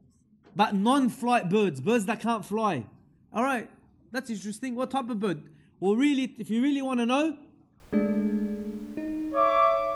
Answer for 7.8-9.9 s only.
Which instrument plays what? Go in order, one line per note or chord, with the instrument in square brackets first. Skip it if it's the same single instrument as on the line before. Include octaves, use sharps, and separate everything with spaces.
[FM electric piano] G#3 A3 D4
D#4
[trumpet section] C#5 E5 D6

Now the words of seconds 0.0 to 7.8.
but non-flight birds, birds that can't fly. All right, that's interesting. What type of bird? Well, really, if you really want to know,